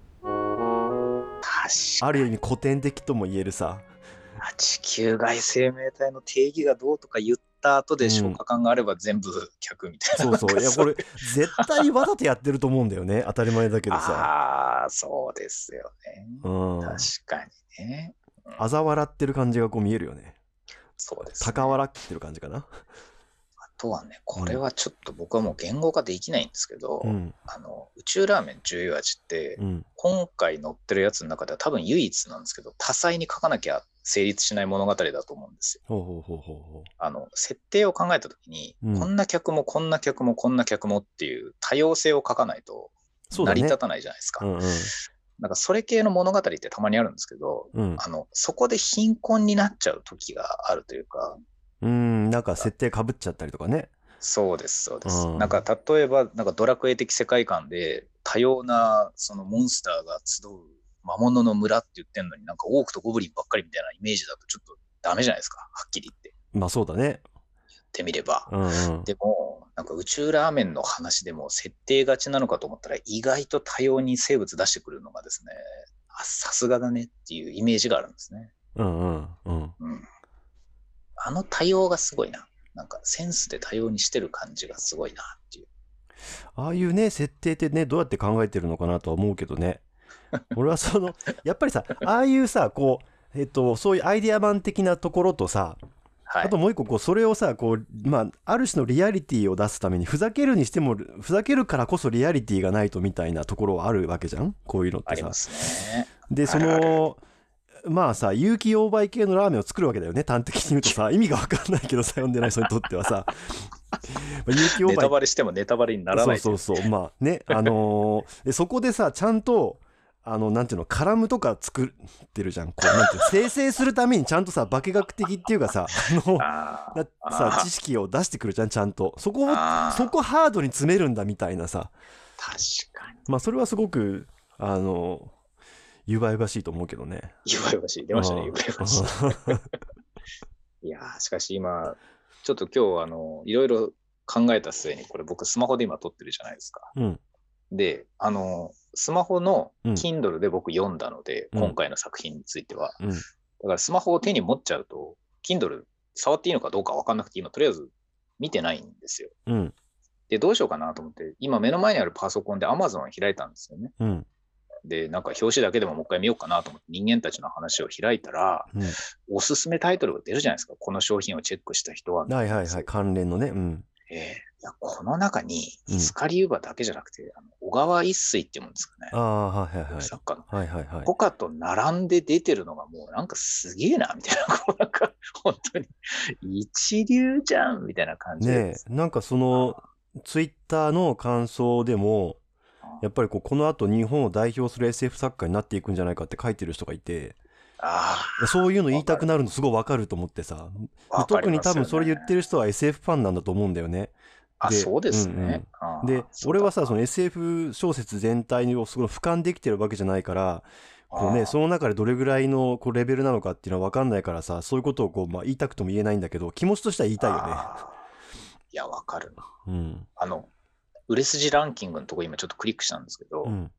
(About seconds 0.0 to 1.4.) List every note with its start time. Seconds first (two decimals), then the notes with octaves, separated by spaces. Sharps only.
0.25 G#2 F#4
0.56 A#2 F#4
0.88 B2 G#4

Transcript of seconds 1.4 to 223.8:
ある意味古典的とも言えるさに。地球外生命体の定義がどうとか言った後で消化管があれば全部客みたいな。そうそう。いやこれ絶対わざとやってると思うんだよね。当たり前だけどさ。ああ、そうですよね。うん。確かにね。嘲笑ってる感じがこう見えるよね。そうです、ね。高笑ってる感じかな。あとはね、これはちょっと僕はもう言語化できないんですけど、うん。あの宇宙ラーメン重油味って、うん。今回載ってるやつの中では多分唯一なんですけど、多彩に書かなきゃ成立しない物語だと思うんですよ。ほうほうほうほうほあの、設定を考えたときに、うん。こんな客もこんな客もこんな客もっていう多様性を書かないと成り立たないじゃないですか。うんうん。なんかそれ系の物語ってたまにあるんですけど、うん。あの、そこで貧困になっちゃう時があるというか、うんなんか設定かぶっちゃったりとかね。そうです、そうです。うん。なんか例えば、なんかドラクエ的世界観で多様なそのモンスターが集う魔物の村って言ってんのになんかオークとゴブリンばっかりみたいなイメージだとちょっとダメじゃないですか？はっきり言って。まあそうだね言ってみれば。うんうんでも、なんか宇宙ラーメンの話でも設定がちなのかと思ったら意外と多様に生物出してくるのがですね、あさすがだねっていうイメージがあるんですね。うんうんうんうん。あの多様がすごいな。なんかセンスで多様にしてる感じがすごいなっていう。ああいうね、設定ってね、どうやって考えてるのかなとは思うけどね。俺はその、やっぱりさ、ああいうさ、こう、えっと、そういうアイデア版的なところとさ、はい。あともう一個、こう、それをさ、こう、まあ、ある種のリアリティを出すために、ふざけるにしても、ふざけるからこそリアリティがないとみたいなところはあるわけじゃん？こういうのってさありま。すね。で、その、まあさ、有機溶媒系のラーメンを作るわけだよね。端的に言うとさ、意味がわかんないけどさ、読んでない人にとってはさ。まあ有機溶媒ネタバレしてもネタバレにならない。そうそうそう。まあね、あのーでそこでさ、ちゃんと、あの、なんていうの、カラムとか作ってるじゃん。こう、なんていうの、生成するためにちゃんとさ、化学的っていうかさ、 あの、さ、ー知識を出してくるじゃん、ちゃんと。そこを、そこハードに詰めるんだみたいなさ。確かに。まあ、それはすごく、あの、ゆばゆばしいと思うけどね。ゆばゆばしい。出ましたね、うんゆばゆばしい。いやーしかし今、ちょっと今日、あの、いろいろ考えた末に、これ僕スマホで今撮ってるじゃないですか。うん。で、あの、スマホのうん Kindle で僕読んだので、うん今回の作品については。うん。だからスマホを手に持っちゃうと、Kindle 触っていいのかどうかわかんなくて、今とりあえず見てないんですよ。うん。で、どうしようかなと思って、今目の前にあるパソコンで Amazon を開いたんですよね。うん。で、なんか表紙だけでももう一回見ようかなと思って人間たちの話を開いたら、うん。おすすめタイトルが出るじゃないですか。この商品をチェックした人は。はいはいはい。関連のね。うん。ええいやこの中に、うんイスカリウバだけじゃなくて、あの小川一水っていうもんですかねあ。あ、はいはいはい。作家の。はいはいはい。とかと並んで出てるのがもうなんかすげえな、みたいな。こうなんか、本当に、一流じゃん、みたいな感じでねえ、なんかその、ツイッターの感想でも、やっぱりこう、この後日本を代表する SF 作家になっていくんじゃないかって書いてる人がいて、あそういうの言いたくなるのすごいわかると思ってさ。あ、特に多分それ言ってる。る人は SF ファンなんだと思うんだよね。あ、でそうですうんうんで、俺はさ、そのう SF 小説全体をすごい俯瞰できてるわけじゃないから、こうね、その中でどれぐらいのこうレベルなのかっていうのはわかんないからさ、そういうことをこう、まあ、言いたくても言えないんだけど、気持ちとしては言いたいよね。いや、わかる。うん。あの、売れ筋ランキングのとこ今ちょっとクリックしたんですけど、うん。